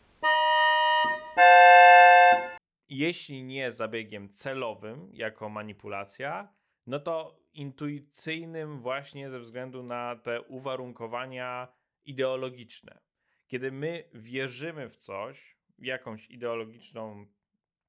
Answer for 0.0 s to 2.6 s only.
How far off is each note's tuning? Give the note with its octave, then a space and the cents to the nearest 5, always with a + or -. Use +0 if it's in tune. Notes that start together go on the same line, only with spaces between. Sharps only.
D#5 -15 A#5 +45
C5 +0 F5 +35 A5 +0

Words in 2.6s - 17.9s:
jeśli nie zabiegiem celowym jako manipulacja, no to intuicyjnym właśnie ze względu na te uwarunkowania ideologiczne. Kiedy my wierzymy w coś, w jakąś ideologiczną